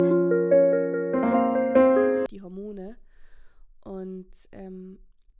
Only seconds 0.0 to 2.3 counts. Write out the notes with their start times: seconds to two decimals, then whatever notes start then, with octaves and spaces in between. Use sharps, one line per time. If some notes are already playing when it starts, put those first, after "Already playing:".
Already playing: F3 C#4 F4
0.11 F4
0.31 A#4
0.51 C#4 C#5
0.73 A#4
0.94 A#4
1.13 C4 C5
1.23 A#3
1.32 C4 F5
1.55 C5
1.75 C4 C5
1.96 G#4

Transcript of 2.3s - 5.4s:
die Hormone. Und ähm,